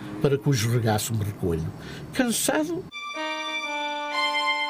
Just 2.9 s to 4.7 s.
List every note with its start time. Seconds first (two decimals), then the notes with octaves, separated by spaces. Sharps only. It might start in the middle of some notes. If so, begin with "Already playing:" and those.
Already playing: D6
3.15 D#4
3.65 D4
4.13 C6